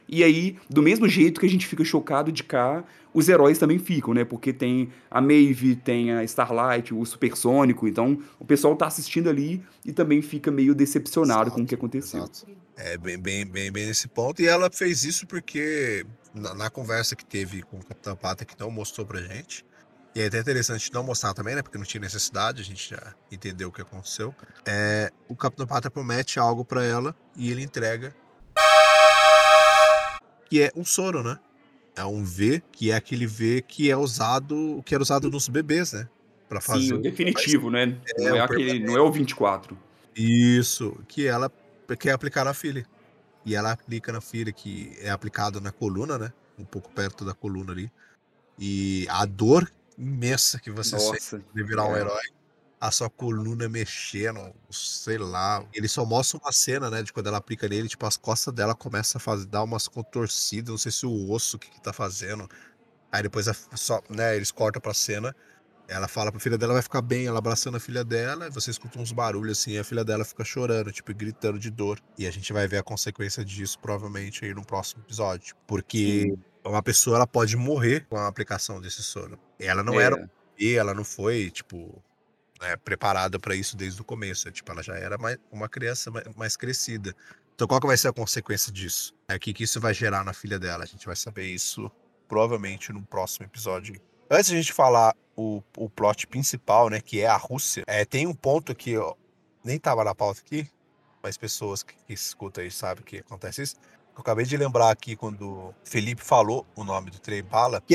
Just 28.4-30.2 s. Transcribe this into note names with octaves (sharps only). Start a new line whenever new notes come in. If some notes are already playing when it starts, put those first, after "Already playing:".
D#5 G5 C#6 D#6 E6 G#6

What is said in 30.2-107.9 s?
que é um soro, né? É um V, que é aquele V que é usado, que era usado nos bebês, né? Para fazer. Sim, o definitivo, né? É, não, é aquele, não é o 24. Isso, que ela quer aplicar na filha. E ela aplica na filha, que é aplicado na coluna, né? Um pouco perto da coluna ali. E a dor imensa que você Nossa, sente de virar um é. herói. A sua coluna mexendo, sei lá. Ele só mostra uma cena, né? De quando ela aplica nele, tipo, as costas dela começam a fazer, dar umas contorcidas, não sei se o osso que, que tá fazendo. Aí depois, a, só, né, eles cortam pra cena. Ela fala pra filha dela vai ficar bem, ela abraçando a filha dela, e você escuta uns barulhos assim, e a filha dela fica chorando, tipo, gritando de dor. E a gente vai ver a consequência disso provavelmente aí no próximo episódio. Porque Sim uma pessoa ela pode morrer com a aplicação desse soro. Ela não é. era e ela não foi tipo né, preparada para isso desde o começo. Tipo, ela já era mais, uma criança mais, mais, crescida. Então, qual que vai ser a consequência disso? É o que, que isso vai gerar na filha dela. A gente vai saber isso provavelmente no próximo episódio. Antes de a gente falar o, o plot principal, né, que é a Rússia, é, tem um ponto que ó, nem tava na pauta aqui, mas pessoas que, que escutam aí sabem que acontece isso. Eu acabei de lembrar aqui quando o Felipe falou o nome do trem bala, que